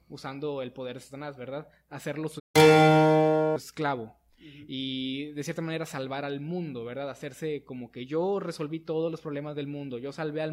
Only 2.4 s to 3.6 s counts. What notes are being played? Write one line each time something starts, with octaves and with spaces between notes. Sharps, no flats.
D#3 A#4 A5